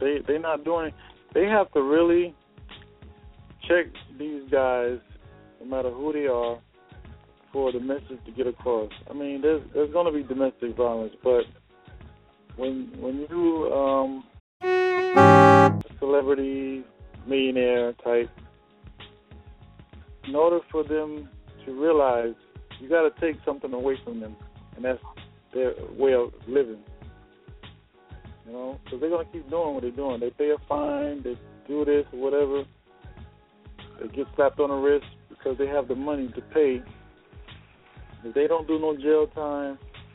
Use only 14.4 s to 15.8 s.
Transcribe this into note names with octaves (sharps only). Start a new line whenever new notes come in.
F#4
G#2 E3 C#4 G4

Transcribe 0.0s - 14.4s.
They they're not doing. They have to really check these guys, no matter who they are, for the message to get across. I mean, there's there's going to be domestic violence, but when when you um